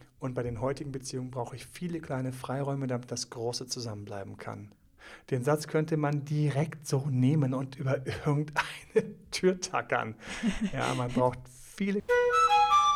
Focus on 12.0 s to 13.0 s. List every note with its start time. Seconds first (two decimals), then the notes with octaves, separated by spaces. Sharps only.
12.09 B4
12.32 E6
12.49 G#5
12.70 D6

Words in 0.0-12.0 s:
Und bei den heutigen Beziehungen brauche ich viele kleine Freiräume, damit das Große zusammenbleiben kann. Den Satz könnte man direkt so nehmen und über irgendeine Tür tackern. Ja, man braucht viele